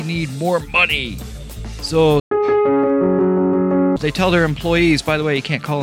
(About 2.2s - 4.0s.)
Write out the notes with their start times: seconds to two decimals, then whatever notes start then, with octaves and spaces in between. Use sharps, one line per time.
2.31 G#4
2.48 G#4
2.65 C#4
2.83 C#4
3.01 F#3
3.19 F#3
3.37 C#4
3.53 F#3
3.71 C#4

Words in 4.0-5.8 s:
they tell their employees, by the way, you can't call